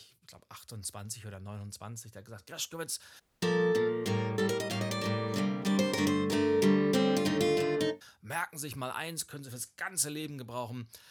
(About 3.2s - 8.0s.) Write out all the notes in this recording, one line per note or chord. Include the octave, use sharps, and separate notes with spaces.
A#2 F3 A#3 A4
A#2 F3 A#3
A2 G3 A#3 A#4
A2 G3 A#3 A4
A#4
D#5
A2 G3 A#3 F5
D#5
D5
A2 G3 A#3
D2 C3 G3 A#3
D2 C3 G3 A#3 D5
C5
G2 D3 A3 A#4
C5
G2 D3 A3 A#4
D2 D3 G3
D2 D3 G3 C4
F4
D#2 D3 A3 D#4
F4
D#2 D3 A3
D#4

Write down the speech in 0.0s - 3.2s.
ich, ich glaube, 28 oder 29, der hat gesagt, Graschkowitz,